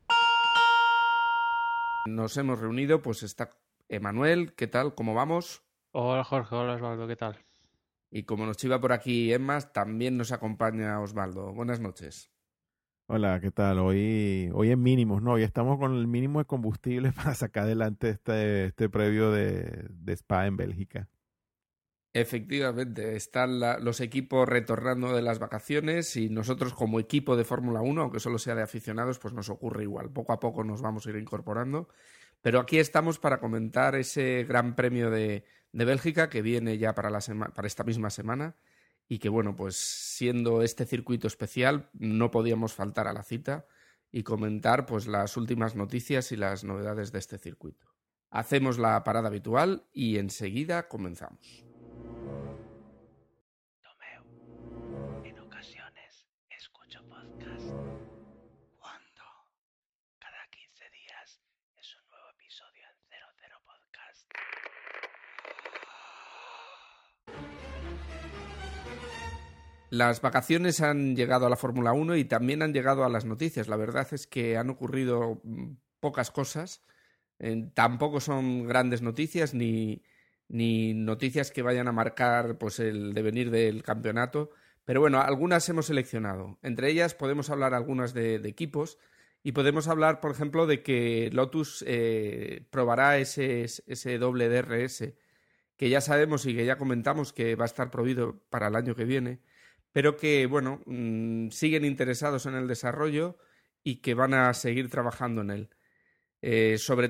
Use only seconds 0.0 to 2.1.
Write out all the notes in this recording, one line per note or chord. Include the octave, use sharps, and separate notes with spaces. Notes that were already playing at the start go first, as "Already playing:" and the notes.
A#5 F6 F7
F7
F7
A#5 F6 G7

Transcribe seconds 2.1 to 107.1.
nos hemos reunido, pues está Emanuel, ¿qué tal? ¿Cómo vamos? Hola Jorge, hola Osvaldo, ¿qué tal? Y como nos chiva por aquí Emma, también nos acompaña Osvaldo. Buenas noches. Hola, ¿qué tal? Hoy, hoy en mínimos, ¿no? Hoy estamos con el mínimo de combustible para sacar adelante este, este previo de, de Spa en Bélgica. Efectivamente, están los equipos retornando de las vacaciones y nosotros como equipo de Fórmula 1, aunque solo sea de aficionados, pues nos ocurre igual. Poco a poco nos vamos a ir incorporando. Pero aquí estamos para comentar ese Gran Premio de, Bélgica que viene ya para, la para esta misma semana y que bueno, pues siendo este circuito especial no podíamos faltar a la cita y comentar pues las últimas noticias y las novedades de este circuito. Hacemos la parada habitual y enseguida comenzamos. Las vacaciones han llegado a la Fórmula 1 y también han llegado a las noticias. La verdad es que han ocurrido mm, pocas cosas. Eh, tampoco son grandes noticias ni, ni noticias que vayan a marcar pues, el devenir del campeonato. Pero bueno, algunas hemos seleccionado. Entre ellas podemos hablar algunas de, de equipos y podemos hablar, por ejemplo, de que Lotus eh, probará ese, ese doble DRS que ya sabemos y que ya comentamos que va a estar prohibido para el año que viene pero que, bueno, mmm, siguen interesados en el desarrollo y que van a seguir trabajando en él. Eh, sobre